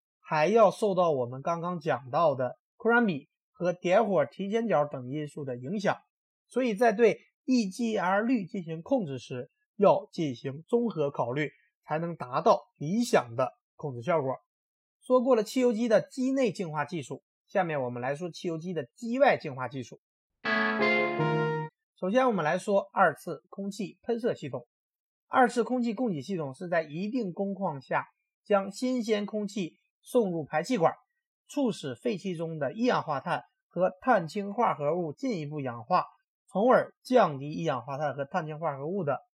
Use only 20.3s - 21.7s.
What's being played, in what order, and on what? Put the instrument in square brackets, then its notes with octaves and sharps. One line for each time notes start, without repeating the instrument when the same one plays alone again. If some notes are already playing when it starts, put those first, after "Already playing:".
[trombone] A3 [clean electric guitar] B3 C#4 E4
[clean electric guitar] D2 F4 C6 [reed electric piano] G#4 C5
[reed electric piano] D#3 [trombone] A#4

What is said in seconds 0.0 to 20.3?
还要受到我们刚刚讲到的扩燃比和点火提前角等因素的影响。所以在对 EGR 率进行控制时，要进行综合考虑，才能达到理想的控制效果。说过了汽油机的机内净化技术，下面我们来说汽油机的机外净化技术。